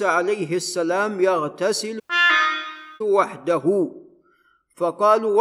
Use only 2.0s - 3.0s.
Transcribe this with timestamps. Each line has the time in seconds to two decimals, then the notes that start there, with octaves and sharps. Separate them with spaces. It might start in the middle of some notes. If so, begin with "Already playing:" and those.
2.11 F4
2.31 D#4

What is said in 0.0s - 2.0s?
عليه السلام يغتسل